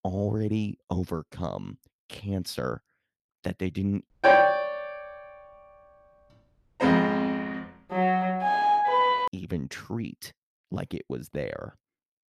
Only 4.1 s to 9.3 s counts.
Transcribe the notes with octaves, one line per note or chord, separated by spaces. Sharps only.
C#5 D5 G5
G#1 F2 G#3 B3 C5 A#5
F#3
G#5
B4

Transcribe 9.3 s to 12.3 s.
even treat like it was there.